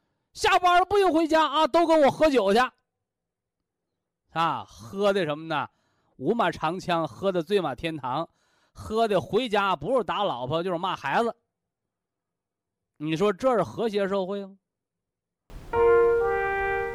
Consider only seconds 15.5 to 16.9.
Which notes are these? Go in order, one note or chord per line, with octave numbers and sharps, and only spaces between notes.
F4 A#4
G4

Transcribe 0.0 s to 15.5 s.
下班了不许回家啊，都跟我喝酒去。啊，喝的什么呢？五马长枪，喝的醉马天堂，喝的回家不是打老婆就是骂孩子。你说这是和谐社会吗？